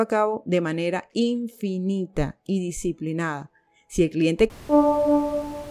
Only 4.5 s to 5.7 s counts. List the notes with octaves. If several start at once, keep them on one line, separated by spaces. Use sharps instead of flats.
D4
D4